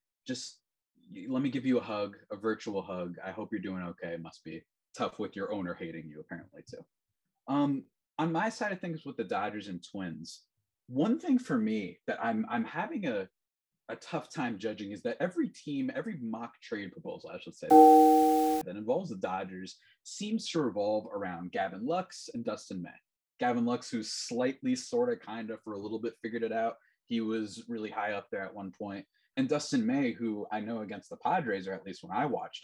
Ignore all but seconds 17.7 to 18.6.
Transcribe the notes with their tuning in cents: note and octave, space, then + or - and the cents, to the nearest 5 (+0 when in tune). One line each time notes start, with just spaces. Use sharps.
D#4 +0 A#4 +20 G5 -35